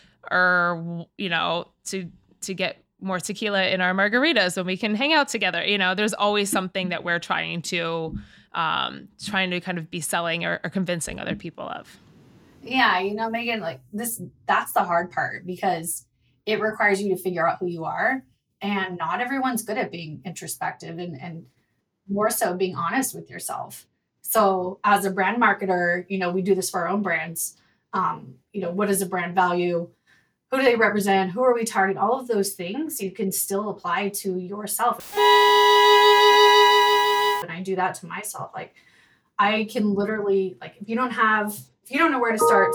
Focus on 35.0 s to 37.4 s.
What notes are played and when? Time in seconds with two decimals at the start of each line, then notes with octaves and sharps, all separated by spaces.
35.15 G#4 B5